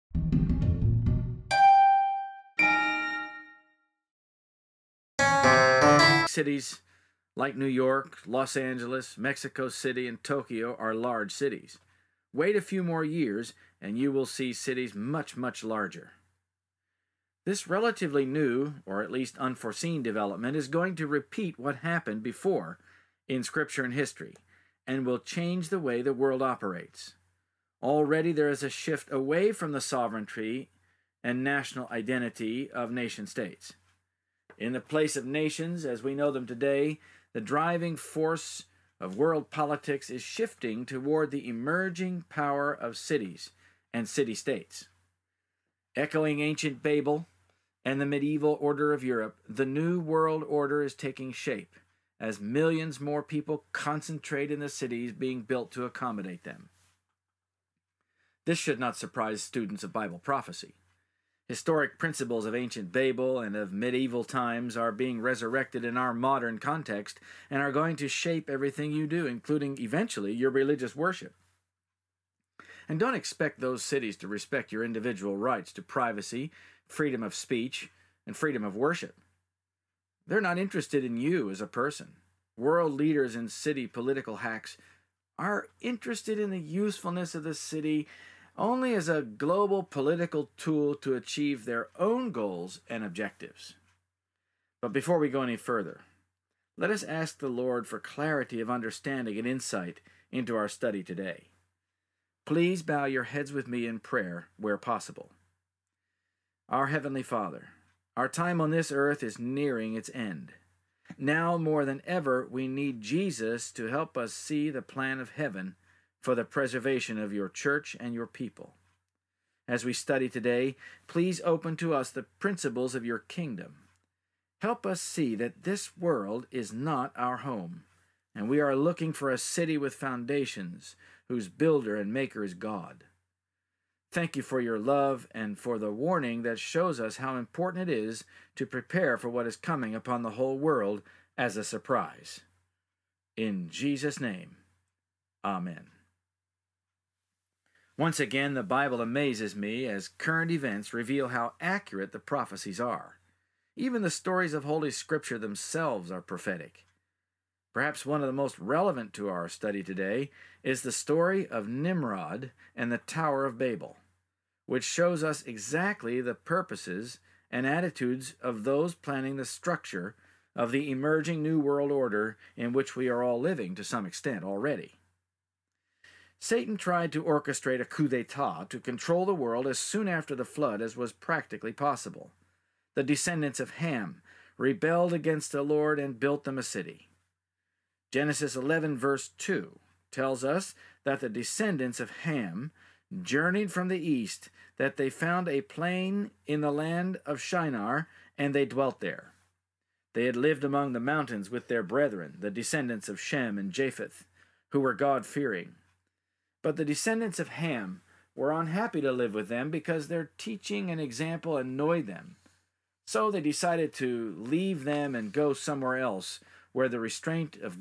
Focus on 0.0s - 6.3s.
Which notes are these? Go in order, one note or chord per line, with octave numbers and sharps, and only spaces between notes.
D#3
C4
C#4
F2
A#2
B2
G5
D#4 G#5 F6 A#6 D7
C#4
C3
D3
E4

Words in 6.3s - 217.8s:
cities like New York, Los Angeles, Mexico City, and Tokyo are large cities, Wait a few more years, and you will see cities much, much larger. This relatively new, or at least unforeseen development is going to repeat what happened before in Scripture and history, and will change the way the world operates. Already there is a shift away from the sovereignty and national identity of nation states. In the place of nations, as we know them today, the driving force of world politics is shifting toward the emerging power of cities and city states. Echoing ancient Babel and the medieval order of Europe, the New World Order is taking shape as millions more people concentrate in the cities being built to accommodate them. This should not surprise students of Bible prophecy. Historic principles of ancient Babel and of medieval times are being resurrected in our modern context and are going to shape everything you do, including eventually your religious worship. And don't expect those cities to respect your individual rights to privacy, freedom of speech, and freedom of worship. They're not interested in you as a person. World leaders and city political hacks are interested in the usefulness of the city only as a global political tool to achieve their own goals and objectives. But before we go any further, let us ask the Lord for clarity of understanding and insight into our study today. Please bow your heads with me in prayer where possible. Our Heavenly Father, our time on this earth is nearing its end. Now more than ever, we need Jesus to help us see the plan of heaven for the preservation of your church and your people. As we study today, please open to us the principles of your kingdom. Help us see that this world is not our home, and we are looking for a city with foundations, whose builder and maker is God. Thank you for your love and for the warning that shows us how important it is to prepare for what is coming upon the whole world as a surprise. In Jesus' name, Amen. Once again, the Bible amazes me as current events reveal how accurate the prophecies are. Even the stories of Holy Scripture themselves are prophetic. Perhaps one of the most relevant to our study today is the story of Nimrod and the Tower of Babel, which shows us exactly the purposes and attitudes of those planning the structure of the emerging New World Order in which we are all living to some extent already. Satan tried to orchestrate a coup d'etat to control the world as soon after the flood as was practically possible. The descendants of Ham rebelled against the Lord and built them a city. Genesis 11, verse 2, tells us that the descendants of Ham journeyed from the east, that they found a plain in the land of Shinar, and they dwelt there. They had lived among the mountains with their brethren, the descendants of Shem and Japheth, who were God fearing. But the descendants of Ham were unhappy to live with them because their teaching and example annoyed them. So they decided to leave them and go somewhere else where the restraint of